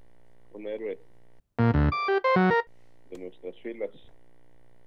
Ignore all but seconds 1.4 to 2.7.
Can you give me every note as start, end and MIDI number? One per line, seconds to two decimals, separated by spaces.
1.59 1.71 46
1.74 1.89 38
1.92 2.08 86
2.08 2.18 67
2.24 2.35 72
2.36 2.50 54
2.50 2.60 70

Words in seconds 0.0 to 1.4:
un héroe